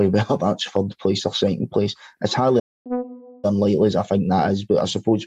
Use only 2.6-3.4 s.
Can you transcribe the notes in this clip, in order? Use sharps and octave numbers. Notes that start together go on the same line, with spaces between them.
B3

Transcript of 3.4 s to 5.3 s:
unlikely as I think that is, but I suppose